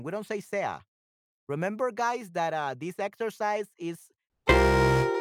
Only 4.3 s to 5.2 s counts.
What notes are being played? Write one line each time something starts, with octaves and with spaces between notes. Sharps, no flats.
C2 F4 G4 A#4 C5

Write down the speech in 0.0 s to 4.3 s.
We don't say sea. Remember, guys, that uh, this exercise is